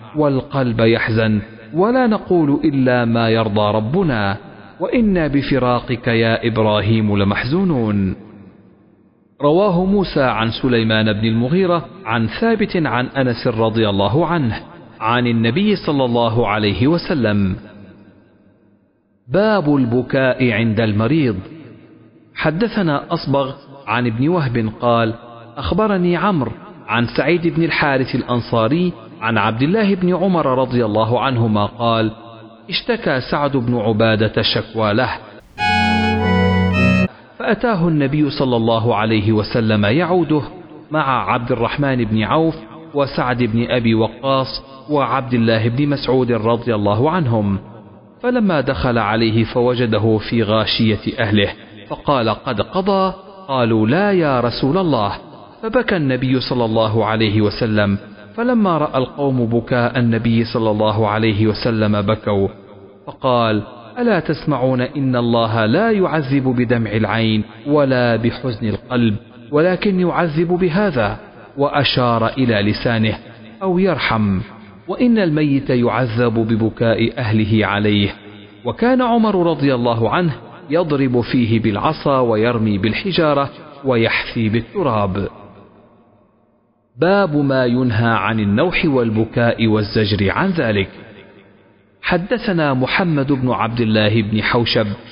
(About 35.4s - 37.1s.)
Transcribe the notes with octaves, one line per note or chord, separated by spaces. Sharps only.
F#2 A3 F#5 G#5
F#3 B4 F#5
B2 F#3 D#5 E6